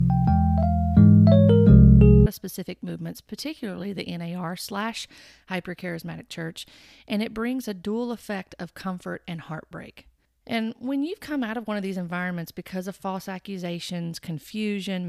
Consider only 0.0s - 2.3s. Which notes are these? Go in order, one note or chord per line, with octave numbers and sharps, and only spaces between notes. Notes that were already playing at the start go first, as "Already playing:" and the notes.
Already playing: C#2 C3 F3
G5
E2 E3 G#3 G5
E5
F5
G#2 E3 G#3
E5
C#5
A#4
C2 C3 F3 G#3
G#4